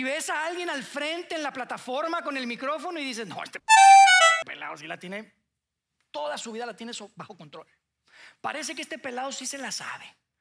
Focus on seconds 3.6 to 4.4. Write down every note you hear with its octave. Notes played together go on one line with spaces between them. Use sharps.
A5
G5
F#5
E5